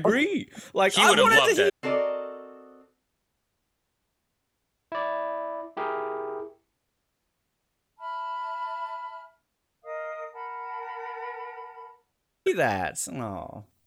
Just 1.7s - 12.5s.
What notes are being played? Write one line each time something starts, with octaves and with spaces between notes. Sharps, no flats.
C4 F#4 A4 A#4 D5 D#5
E4 D5
E4 G4 G#4 A#4
E5 A5 B5 F6
A#4 D#5 F5 D#6
A#4 F#5 A5 B5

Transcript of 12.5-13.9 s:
hear that. Oh,